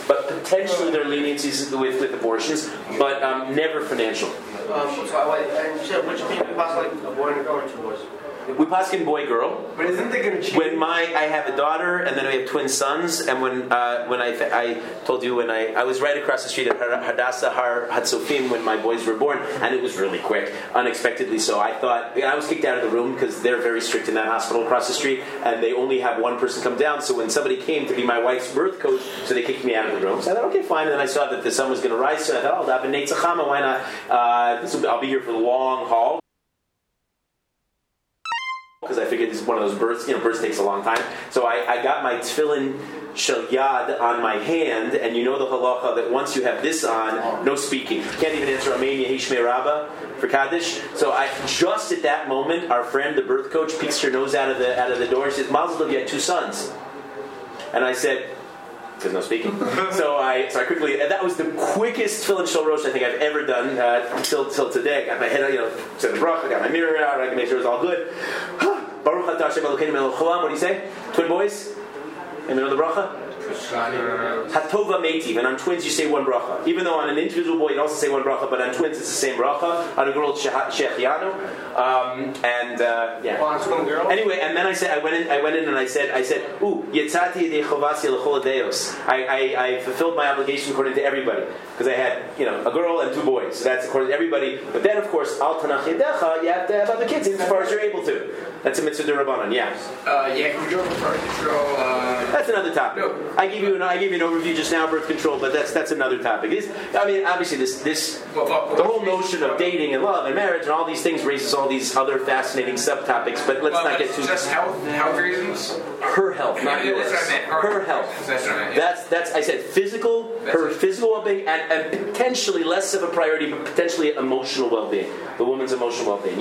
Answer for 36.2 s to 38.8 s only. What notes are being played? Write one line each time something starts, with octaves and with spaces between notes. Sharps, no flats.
E6
A#5
C6